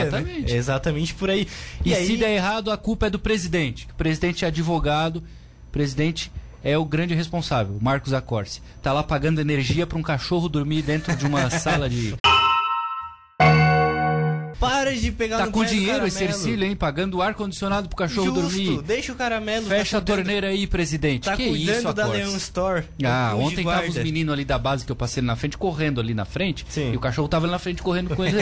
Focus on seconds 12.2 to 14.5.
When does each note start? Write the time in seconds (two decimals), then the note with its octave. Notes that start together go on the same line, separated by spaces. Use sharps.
12.24 A#5 C6 E6 D#7 E7 F#7
13.40 D#2 F#5 C#6 C7 C#7 E7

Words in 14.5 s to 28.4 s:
Para de pegar Tá no com dinheiro esse. Ercílio, hein? Pagando ar condicionado pro cachorro Justo, dormir. deixa o caramelo. Fecha tá a cuidando- torneira aí, presidente. Tá que cuidando isso, da? Leão Store. Ah, ontem tava os meninos ali da base que eu passei na frente, correndo ali na frente. Sim. E o cachorro tava ali na frente correndo com eles.